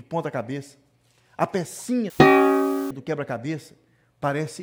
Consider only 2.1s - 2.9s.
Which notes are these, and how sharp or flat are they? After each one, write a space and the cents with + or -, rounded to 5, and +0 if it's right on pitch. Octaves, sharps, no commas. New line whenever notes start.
C#4 +0 G4 -35 D#5 +0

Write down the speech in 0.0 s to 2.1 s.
ponta cabeça. A pecinha